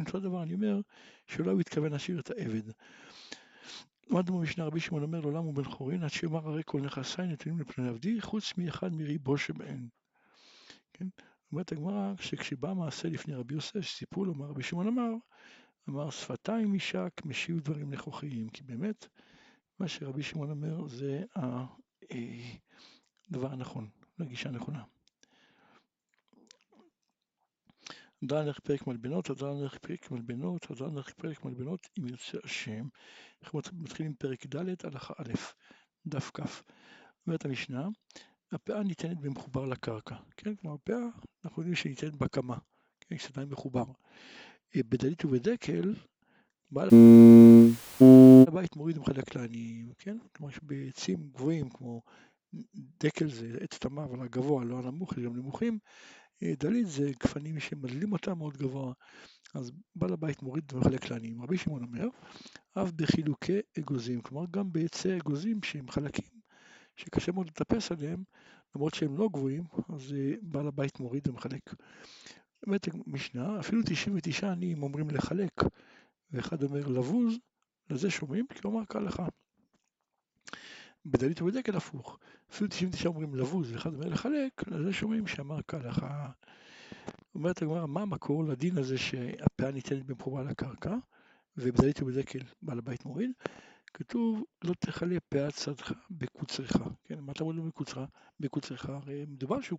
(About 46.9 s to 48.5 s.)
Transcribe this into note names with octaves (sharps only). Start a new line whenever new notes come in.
A#2
C3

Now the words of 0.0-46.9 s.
אותו דבר, אני אומר, שאולי הוא התכוון להשאיר את העבד. למדנו במשנה רבי שמעון אומר לעולם הוא בן חורין, עד שיאמר הרי כל נכסיי נתונים לפני עבדי, חוץ מאחד מריבו שבהן. כן? אומרת הגמרא, שכשבא מעשה לפני רבי יוסף, שסיפרו לו מה רבי שמעון אמר, אמר שפתיים יישק, משיב דברים נכוחים, כי באמת, מה שרבי שמעון אומר זה הדבר הנכון, הגישה הנכונה. תודה לך פרק מלבנות, תודה לך פרק מלבנות, תודה לך פרק מלבנות, אם ירצה השם. אנחנו מתחילים פרק ד', הלכה א', דף כ'. אומרת המשנה, הפאה ניתנת במחובר לקרקע, כן? כלומר, הפאה, אנחנו יודעים שהיא ניתנת בקמה, כן? כשעדיין מחובר. אה, בדלית ובדקל, בעל